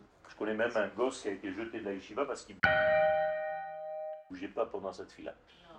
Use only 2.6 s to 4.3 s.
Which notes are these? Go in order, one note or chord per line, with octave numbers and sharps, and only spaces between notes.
D#5 G5 F#6